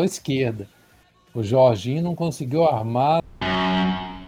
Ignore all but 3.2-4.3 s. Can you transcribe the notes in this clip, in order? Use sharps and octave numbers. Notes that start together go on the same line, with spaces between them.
F#2